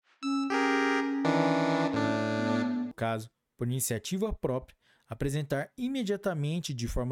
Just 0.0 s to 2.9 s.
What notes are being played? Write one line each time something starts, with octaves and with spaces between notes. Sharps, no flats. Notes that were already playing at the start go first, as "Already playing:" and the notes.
C#4 E6
C#4 G4 G#4 A#4
D#3 E3 D4
A2 D4
B3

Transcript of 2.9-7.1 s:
caso, por iniciativa própria, apresentar imediatamente de forma